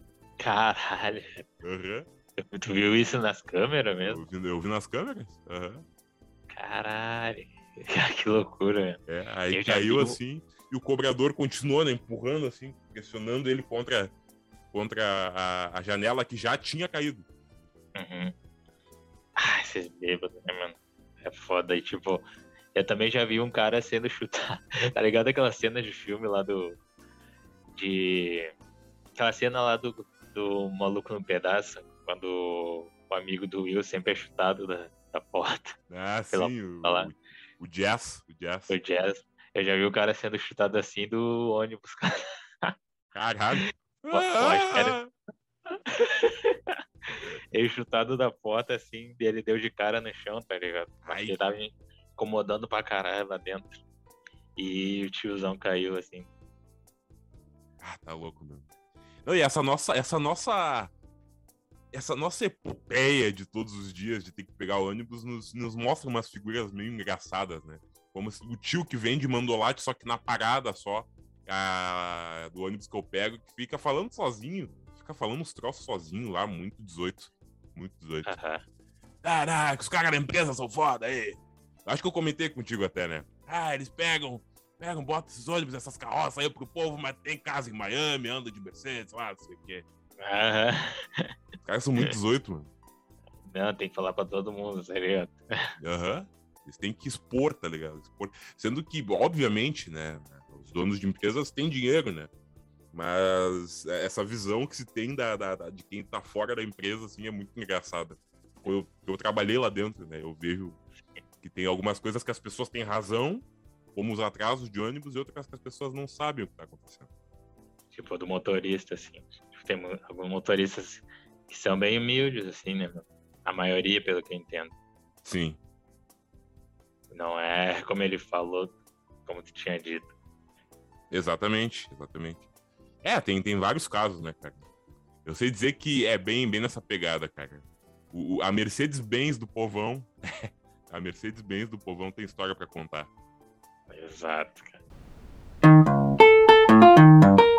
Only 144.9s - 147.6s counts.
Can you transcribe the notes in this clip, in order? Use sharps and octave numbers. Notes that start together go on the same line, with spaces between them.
D#3
C#2
A4
A4
A2
F4
D#3
G2
A#4